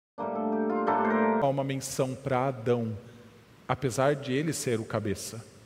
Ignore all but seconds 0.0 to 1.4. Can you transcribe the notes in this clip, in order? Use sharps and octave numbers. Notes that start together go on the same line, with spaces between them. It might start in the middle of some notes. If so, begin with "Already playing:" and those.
A2 G3 A#3 D4
A4
G4
F4
A2 G3 A#3 D4 A4
C5
A#4